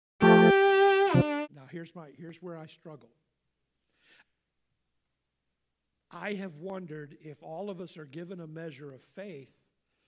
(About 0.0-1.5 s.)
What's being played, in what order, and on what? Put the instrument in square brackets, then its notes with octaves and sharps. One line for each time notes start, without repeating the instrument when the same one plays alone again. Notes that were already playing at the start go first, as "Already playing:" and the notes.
[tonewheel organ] F3 A3 [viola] G4
[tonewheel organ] C3 F3 [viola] D4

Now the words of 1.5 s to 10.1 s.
Now, here's, my, here's where I struggle. I have wondered if all of us are given a measure of faith